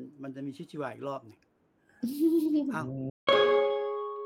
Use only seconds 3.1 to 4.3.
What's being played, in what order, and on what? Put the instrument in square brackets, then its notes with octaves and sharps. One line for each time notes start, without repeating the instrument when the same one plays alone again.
[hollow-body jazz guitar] G#4 C#5